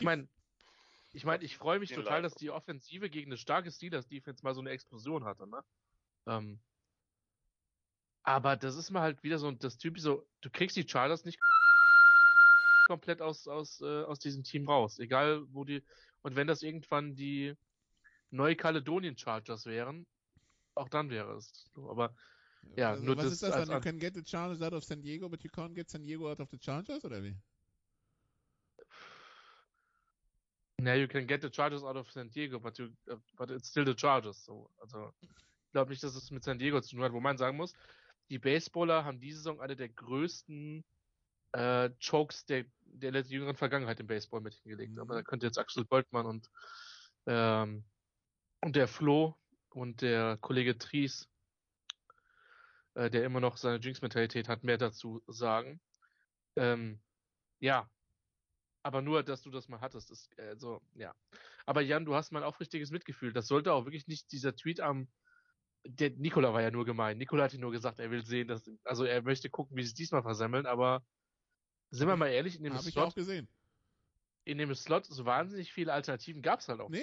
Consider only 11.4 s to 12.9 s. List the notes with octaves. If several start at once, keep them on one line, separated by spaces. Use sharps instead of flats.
F6
E6
F6
F6